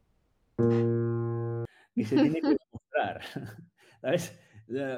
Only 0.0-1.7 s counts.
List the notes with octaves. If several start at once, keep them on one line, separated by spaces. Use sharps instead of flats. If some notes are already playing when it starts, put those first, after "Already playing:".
A#2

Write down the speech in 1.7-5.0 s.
y se tiene que demostrar. ¿Sabes?